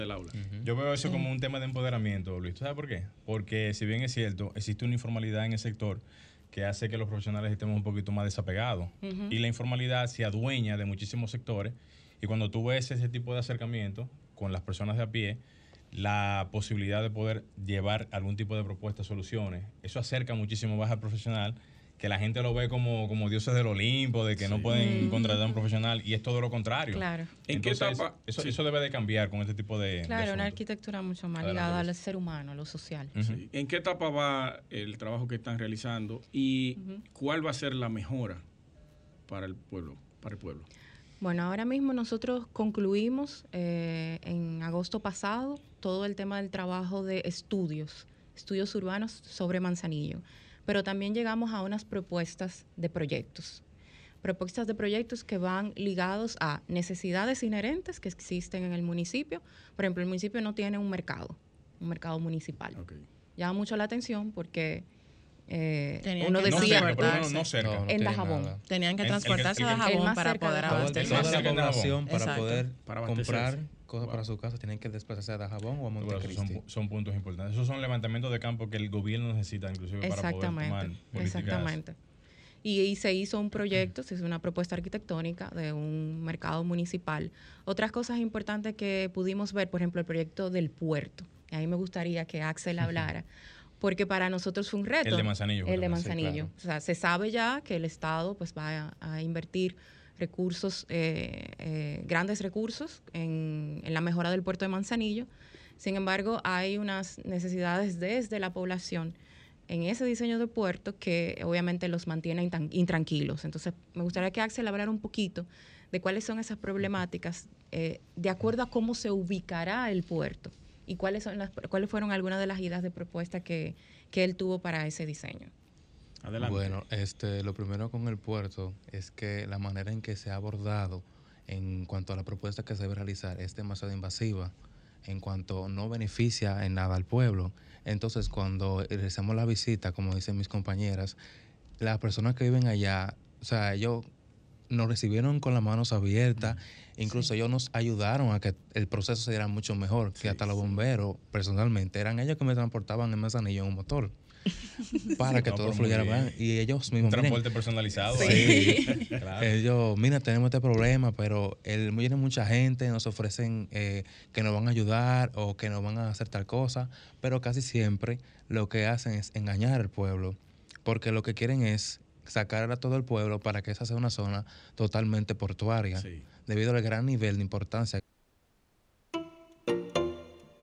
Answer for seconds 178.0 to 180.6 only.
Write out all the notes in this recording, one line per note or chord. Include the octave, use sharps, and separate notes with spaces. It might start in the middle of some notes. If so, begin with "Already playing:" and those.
E4
A#1 A#2 A#5
E2 F4 D5 F5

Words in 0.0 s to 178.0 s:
del aula. Yo veo eso como un tema de empoderamiento, Luis. ¿Tú sabes por qué? Porque si bien es cierto, existe una informalidad en el sector que hace que los profesionales estemos un poquito más desapegados. Y la informalidad se adueña de muchísimos sectores. Y cuando tú ves ese tipo de acercamiento con las personas de a pie, la posibilidad de poder llevar algún tipo de propuesta, soluciones, eso acerca muchísimo más al profesional que la gente lo ve como, como dioses del Olimpo, de que no pueden contratar a un profesional, y es todo lo contrario. Claro. ¿En qué etapa? Eso, Sí. eso debe de cambiar con este tipo de. de Claro, una arquitectura mucho más ligada al ser humano, a lo social. Sí. ¿En qué etapa va el trabajo que están realizando y cuál va a ser la mejora para el pueblo? Para el pueblo. Bueno, ahora mismo nosotros concluimos eh, en agosto pasado todo el tema del trabajo de estudios, estudios urbanos sobre Manzanillo, pero también llegamos a unas propuestas de proyectos. Propuestas de proyectos que van ligados a necesidades inherentes que existen en el municipio. Por ejemplo, el municipio no tiene un mercado, un mercado municipal. Llama mucho la atención porque eh, uno No decía cerca, no cerca. No, no en Dajabón. nada. Tenían que El- el que- transportarse el a Dajabón para poder Abastecer. toda la población para Exacto. poder Para comprar cosas Wow. para su casa tienen que desplazarse a Dajabón o a Montecristi. son, son puntos importantes. Esos son levantamientos de campo que el gobierno necesita, inclusive, para poder tomar Exactamente, políticas. exactamente. Y, y se hizo un proyecto, se hizo una propuesta arquitectónica de un mercado municipal. Otras cosas importantes que pudimos ver, por ejemplo, el proyecto del puerto. Y ahí me gustaría que Axel hablara, porque para nosotros fue un reto. El de Manzanillo, El de Manzanillo. claro. O sea, se sabe ya que el Estado pues va a, a invertir recursos, eh, eh, grandes recursos en, en la mejora del puerto de Manzanillo. Sin embargo, hay unas necesidades desde la población en ese diseño de puerto que obviamente los mantiene intranquilos. Entonces, me gustaría que Axel hablara un poquito de cuáles son esas problemáticas eh, de acuerdo a cómo se ubicará el puerto y cuáles son las cuáles fueron algunas de las ideas de propuesta que, que él tuvo para ese diseño. Adelante. Bueno, este, lo primero con el puerto es que la manera en que se ha abordado en cuanto a la propuesta que se debe realizar es demasiado invasiva, en cuanto no beneficia en nada al pueblo. Entonces, cuando realizamos la visita, como dicen mis compañeras, las personas que viven allá, o sea, ellos nos recibieron con las manos abiertas, incluso ellos nos ayudaron a que el proceso se diera mucho mejor, que hasta los bomberos, personalmente, eran ellos que me transportaban en Manzanillo en un motor para que No, todo fluyera bien. Y ellos mismos, miren, transporte personalizado. Sí. Claro. ellos, mira, tenemos este problema, pero el, viene mucha gente, nos ofrecen eh, que nos van a ayudar o que nos van a hacer tal cosa, pero casi siempre lo que hacen es engañar al pueblo, porque lo que quieren es sacar a todo el pueblo para que esa sea una zona totalmente portuaria, Sí. debido al gran nivel de importancia